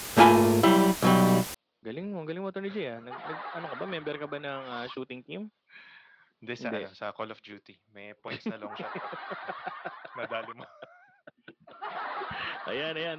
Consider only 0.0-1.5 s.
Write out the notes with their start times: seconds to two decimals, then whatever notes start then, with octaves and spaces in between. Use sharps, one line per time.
0.17 G#2 A3 A#3 F4 G#5 B5
0.63 F#3 G3 E4
1.02 B1 F#3 G3